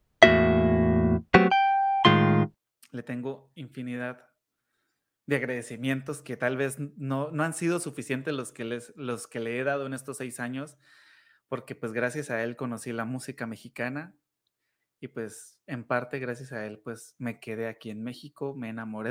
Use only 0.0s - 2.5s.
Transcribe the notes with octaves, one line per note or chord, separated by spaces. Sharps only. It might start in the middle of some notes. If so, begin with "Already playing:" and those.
E2 A2 A3 A#3 F#4 E5
F#3 A3 B3 C4 F#4 G4
G5
A2 D#3 G#3 F4 C6